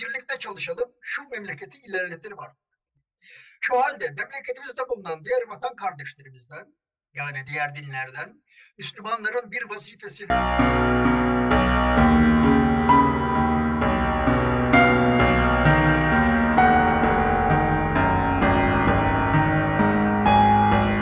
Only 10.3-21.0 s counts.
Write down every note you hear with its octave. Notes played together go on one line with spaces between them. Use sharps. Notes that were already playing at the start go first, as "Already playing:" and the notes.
Already playing: B1 F5
B2
B2
B1
D#2
C#3
C#3 B5
D#2
B1
B2
B2 F5
B1
D#3
D#2
F1 F#5
F1
D#3
F#2
G#1
G#1
D#3
G#2
G#1 G#5
G#1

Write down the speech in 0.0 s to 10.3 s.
birlikte çalışalım, şu memleketi ilerletelim artık. Şu halde memleketimizde bulunan diğer vatan kardeşlerimizden, yani diğer dinlerden, Müslümanların bir vazifesi